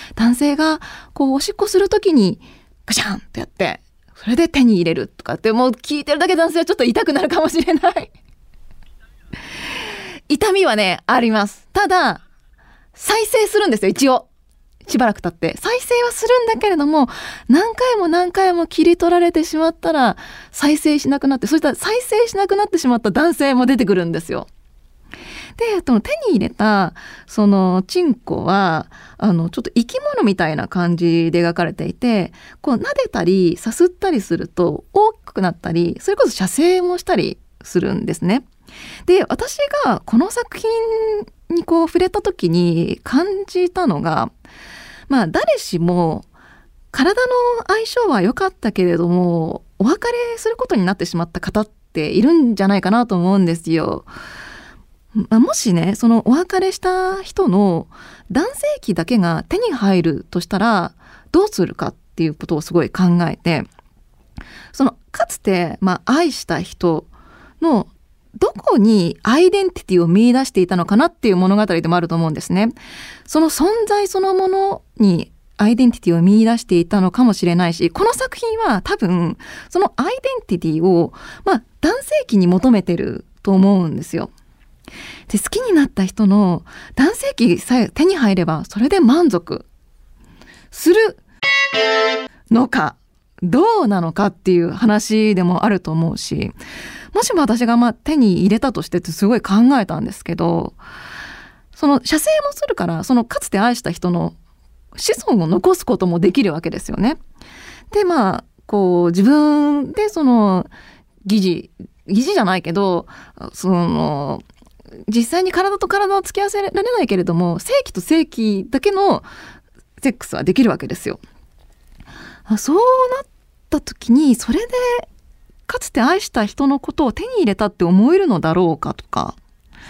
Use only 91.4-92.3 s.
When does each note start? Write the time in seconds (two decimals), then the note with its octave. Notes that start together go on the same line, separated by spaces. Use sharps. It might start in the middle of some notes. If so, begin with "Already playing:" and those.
91.44 C#5 B6
91.74 C4 A4 E5